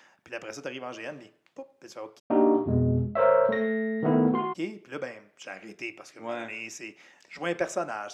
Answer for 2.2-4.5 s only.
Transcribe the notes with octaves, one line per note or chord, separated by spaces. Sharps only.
A#3 D4 D#4 F#4 G4
F2 B2 G#3
A#4 C5 C#5 E5
A3 A#6
D#3 A3 B3 E4
F#4 C6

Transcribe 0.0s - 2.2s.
Puis après ça, tu arrives en GN, puis, pop, puis tu fais OK.